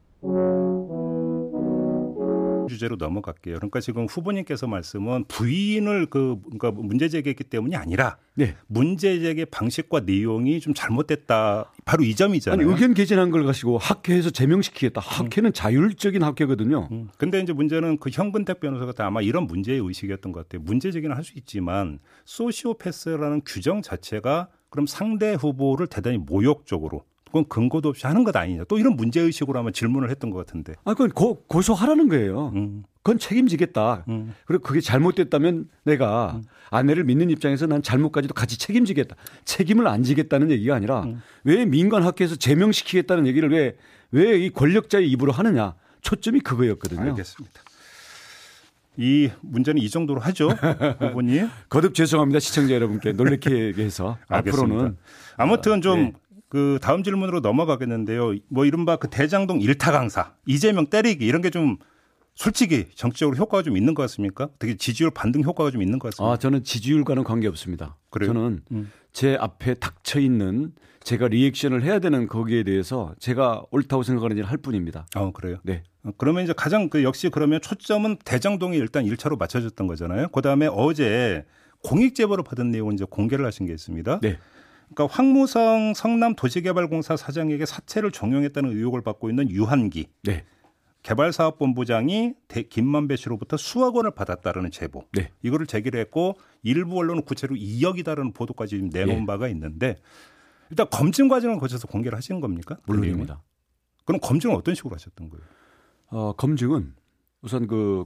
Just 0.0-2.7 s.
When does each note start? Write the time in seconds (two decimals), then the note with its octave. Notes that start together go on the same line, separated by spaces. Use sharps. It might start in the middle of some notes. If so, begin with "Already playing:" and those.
0.24 C#3 F#3 C#4
0.87 E3 B3 E4 B4
1.51 D#2 D#3 F#3 B3 D#4
2.16 F#3 A3 C#4 E4 G#4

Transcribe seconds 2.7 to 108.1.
주제로 넘어갈게요. 그러니까 지금 후보님께서 말씀은 부인을 그 그러니까 문제 제기했기 때문이 아니라 네. 문제 제기 방식과 내용이 좀 잘못됐다. 바로 이 점이잖아요. 아니 의견 개진한 걸 가지고 학회에서 제명시키겠다. 학회는 음. 자율적인 학회거든요. 음. 근데 이제 문제는 그 현근택 변호사가 아마 이런 문제의 의식이었던 것 같아요. 문제 제기는 할수 있지만 소시오패스라는 규정 자체가 그럼 상대 후보를 대단히 모욕적으로 그건 근거도 없이 하는 것 아니냐. 또 이런 문제 의식으로 아마 질문을 했던 것 같은데. 아, 그건 고, 고소하라는 거예요. 음. 그건 책임지겠다. 음. 그리고 그게 잘못됐다면 내가 음. 아내를 믿는 입장에서 난 잘못까지도 같이 책임지겠다. 책임을 안 지겠다는 얘기가 아니라 음. 왜 민간 학회에서 제명시키겠다는 얘기를 왜, 왜이 권력자의 입으로 하느냐. 초점이 그거였거든요. 알겠습니다. 이 문제는 이 정도로 하죠, 후보님. 거듭 죄송합니다, 시청자 여러분께 놀래게 해서 앞으로는 아무튼 좀그 네. 그 다음 질문으로 넘어가겠는데요. 뭐 이른바 그 대장동 일타 강사, 이재명 때리기 이런 게좀 솔직히 정치적으로 효과가 좀 있는 것 같습니까? 되게 지지율 반등 효과가 좀 있는 것 같습니다. 아, 저는 지지율과는 관계 없습니다. 그래요? 저는 음. 제 앞에 닥쳐 있는 제가 리액션을 해야 되는 거기에 대해서 제가 옳다고 생각하는 일을 할 뿐입니다. 아, 그래요? 네. 그러면 이제 가장 그 역시 그러면 초점은 대장동이 일단 1차로 맞춰졌던 거잖아요. 그 다음에 어제 공익 제보를 받은 내용을 이제 공개를 하신 게 있습니다. 네. 그러니까 황무성 성남 도시개발공사 사장에게 사채를 종용했다는 의혹을 받고 있는 유한기. 네. 개발사업본부장이 김만배 씨로부터 수억 원을 받았다라는 제보. 네. 이거를 제기를 했고 일부 언론은 구체로 2억이다라는 보도까지 지금 내놓은 네. 바가 있는데 일단 검증 과정을 거쳐서 공개를 하신 겁니까? 물론입니다. 그럼 검증은 어떤 식으로 하셨던 거예요? 어, 검증은 우선 그